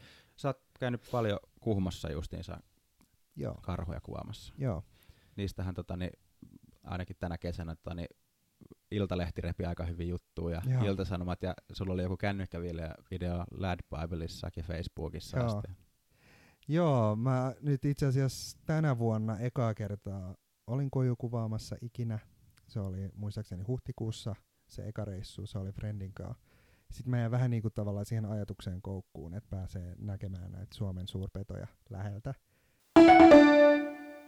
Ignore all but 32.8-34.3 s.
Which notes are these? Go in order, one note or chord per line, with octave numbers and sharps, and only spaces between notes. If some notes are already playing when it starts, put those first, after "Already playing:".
E4
F#5
E4
D4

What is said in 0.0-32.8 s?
Sä oot käynyt paljon Kuhmossa justiinsa Joo, karhuja kuvaamassa. joo. Niistähän tota, niin, ainakin tänä kesänä tota, niin, Iltalehti repi aika hyvin juttuja ja Joo. Iltasanomat ja sulla oli joku kännykkävideo Lad Bibleissakin Facebookissa Joo. asti. Joo, mä nyt itse asiassa tänä vuonna ekaa kertaa olin kojukuvaamassa ikinä. Se oli muistaakseni huhtikuussa se eka reissu, se oli Friendin kanssa. Sitten mä jäin vähän niin kuin tavallaan siihen ajatukseen koukkuun, että pääsee näkemään näitä Suomen suurpetoja läheltä.